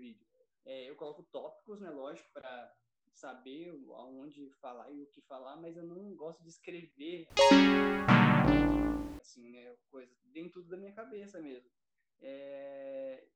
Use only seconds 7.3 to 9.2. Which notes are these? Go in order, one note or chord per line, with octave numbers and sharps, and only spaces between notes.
G#4 C#5 A#5
G3 C#4 F#4 G#4
B2 D3 D#3 F#3 G3 A#3
A1 D4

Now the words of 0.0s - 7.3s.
vídeo. É, eu coloco tópicos, né, lógico, para saber aonde falar e o que falar, mas eu não gosto de escrever